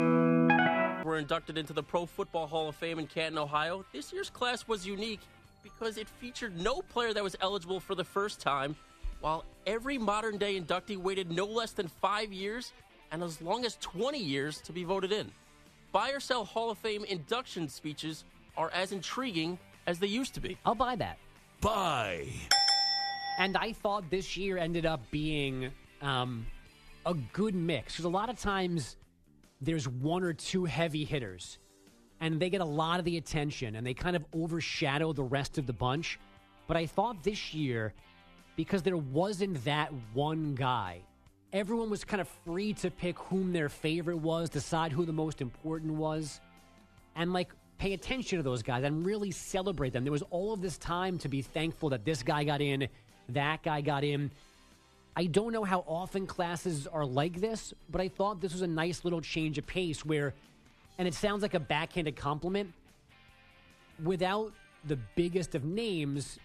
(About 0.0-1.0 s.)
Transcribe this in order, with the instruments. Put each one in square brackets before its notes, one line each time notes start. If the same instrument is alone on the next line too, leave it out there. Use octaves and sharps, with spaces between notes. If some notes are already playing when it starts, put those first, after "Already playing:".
Already playing: [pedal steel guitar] E3 B3 E4
G#5
F#5
F#3 E4 E5